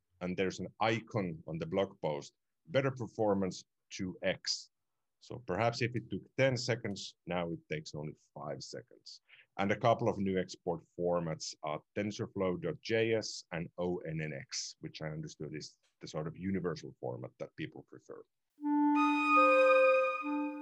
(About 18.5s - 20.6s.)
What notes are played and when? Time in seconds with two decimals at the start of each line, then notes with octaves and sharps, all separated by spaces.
18.60 D4
18.97 D#6
19.37 C5
20.22 D4